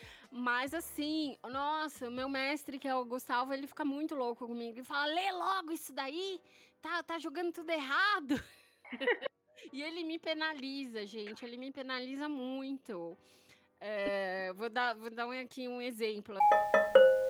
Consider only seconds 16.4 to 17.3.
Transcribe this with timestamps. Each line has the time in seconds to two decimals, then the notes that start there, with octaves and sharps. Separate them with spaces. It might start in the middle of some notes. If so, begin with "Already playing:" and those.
Already playing: G#5
16.52 D#5
16.74 D#5
16.95 C5